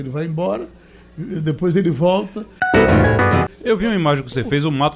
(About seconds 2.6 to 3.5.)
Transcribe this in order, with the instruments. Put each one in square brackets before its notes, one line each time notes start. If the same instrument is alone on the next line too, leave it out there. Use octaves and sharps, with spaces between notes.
[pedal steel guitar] F#5
[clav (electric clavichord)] C2 F#4 [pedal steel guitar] G3 E4 [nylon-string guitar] B3 A4 A#4
[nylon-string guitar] E2 G#2 C#3 [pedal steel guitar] A3 F4
[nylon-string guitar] A2 [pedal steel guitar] G#5
[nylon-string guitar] G2 [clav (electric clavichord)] B3 [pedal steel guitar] F#4 G#4 D5
[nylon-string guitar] F2 C3 E3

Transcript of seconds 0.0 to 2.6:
ele vai embora, depois ele volta.